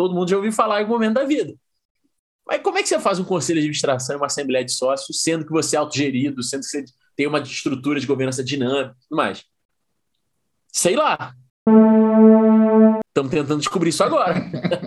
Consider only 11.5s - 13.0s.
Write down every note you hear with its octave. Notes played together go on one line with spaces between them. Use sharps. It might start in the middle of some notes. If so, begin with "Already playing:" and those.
A3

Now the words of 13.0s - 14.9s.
estamos tentando descobrir isso agora.